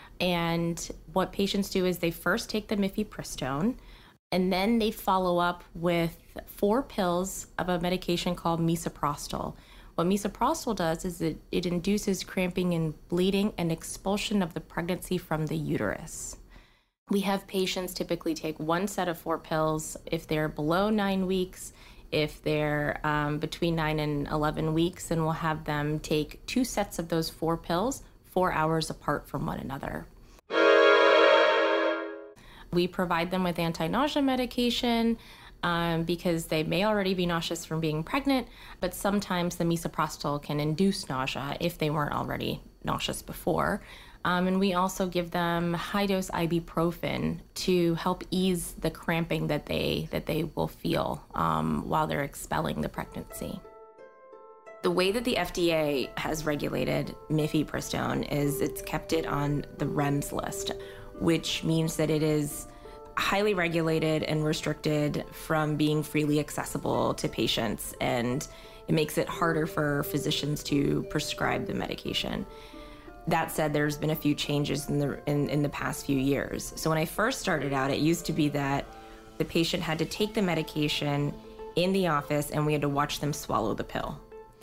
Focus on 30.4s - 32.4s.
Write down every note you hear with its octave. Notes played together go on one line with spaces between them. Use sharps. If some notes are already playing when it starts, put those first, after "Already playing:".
E4 G#4 A#4 C5 C#5 D#5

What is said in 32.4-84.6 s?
We provide them with anti nausea medication. Um, because they may already be nauseous from being pregnant, but sometimes the misoprostol can induce nausea if they weren't already nauseous before. Um, and we also give them high dose ibuprofen to help ease the cramping that they that they will feel um, while they're expelling the pregnancy. The way that the FDA has regulated mifepristone is it's kept it on the REMS list, which means that it is highly regulated and restricted from being freely accessible to patients, and it makes it harder for physicians to prescribe the medication. That said, there's been a few changes in the in, in the past few years. So when I first started out, it used to be that the patient had to take the medication in the office and we had to watch them swallow the pill.